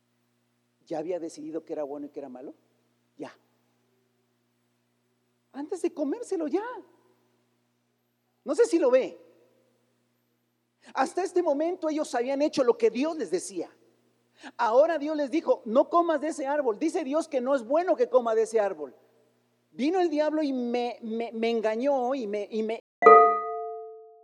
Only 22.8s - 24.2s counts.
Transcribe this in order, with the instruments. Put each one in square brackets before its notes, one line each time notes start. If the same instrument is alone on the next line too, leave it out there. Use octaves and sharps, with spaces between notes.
[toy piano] A4 F5